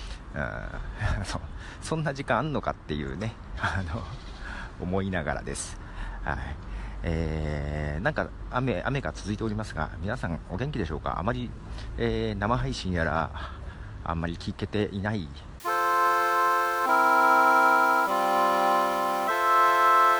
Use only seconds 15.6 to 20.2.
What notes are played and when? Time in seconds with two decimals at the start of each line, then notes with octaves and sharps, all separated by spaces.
15.64 F4 A4 C5
16.85 C4 E4 A#4
18.06 G3 C4 F4
19.27 F4 A4 C5 E5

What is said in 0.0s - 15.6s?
うんそそんな時間あんのかっていうね、 あの、思いながらです。はい。えー、なんか雨、雨が続いておりますが、皆さんお元気でしょうか？あまり、えー、生配信やら、あんまり聞けていない